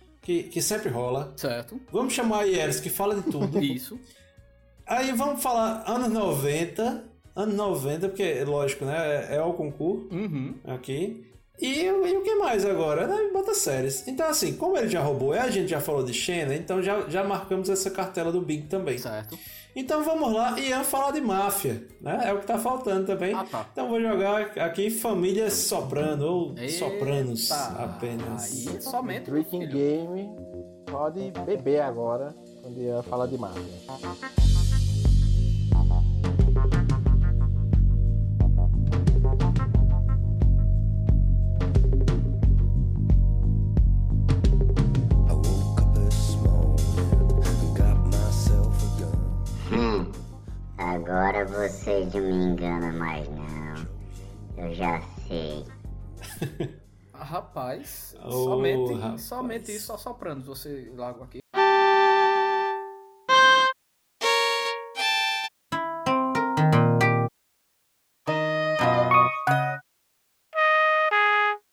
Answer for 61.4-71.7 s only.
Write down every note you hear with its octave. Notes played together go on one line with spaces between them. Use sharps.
G4 A5
C5 G6
A#4 C#5
G5 A5
E4
C4
A#4
D#3
A#2
G4
D#3 D#5
F#2 B2 F4
C#6 D#6
C#3 D#5 F#5
D#5
G#4